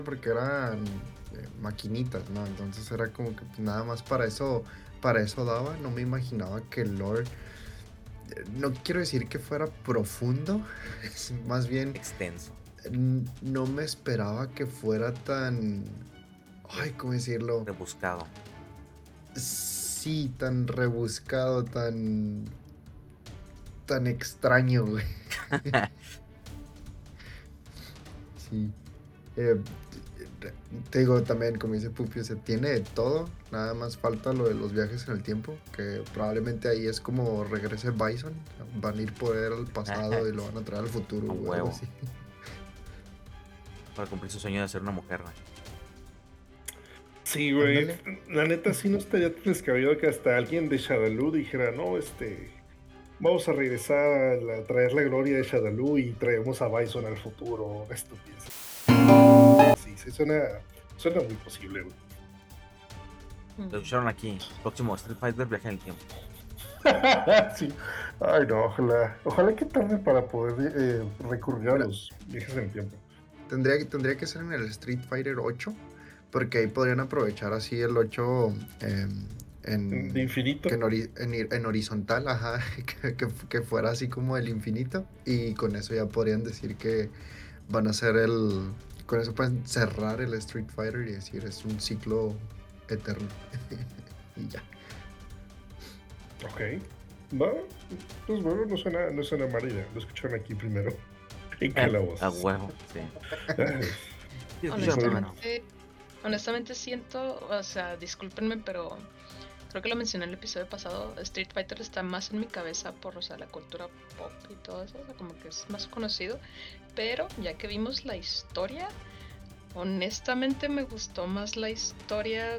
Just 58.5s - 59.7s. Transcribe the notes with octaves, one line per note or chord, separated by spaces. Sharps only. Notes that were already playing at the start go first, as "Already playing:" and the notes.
A#2 A#3 B3 C#4 C6
G3
D4 A4 D#5 G#5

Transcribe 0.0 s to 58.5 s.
porque eran eh, maquinitas, ¿no? Entonces era como que nada más para eso, para eso daba. No me imaginaba que el Lord no quiero decir que fuera profundo, es más bien extenso. No me esperaba que fuera tan, ay, ¿cómo decirlo? Rebuscado. Sí, tan rebuscado, tan, tan extraño, güey. sí. Eh, te digo también, como dice Pupi, se tiene de todo, nada más falta lo de los viajes en el tiempo, que probablemente ahí es como regrese Bison, van a ir por él al pasado y lo van a traer al futuro. Para cumplir su sueño de ser una mujer, güey. Sí, güey. La neta sí no estaría tan descabellado que hasta alguien de Shadaloo dijera, no, este, vamos a regresar a, traer la gloria de Shadaloo y traemos a Bison al futuro. Esto piensa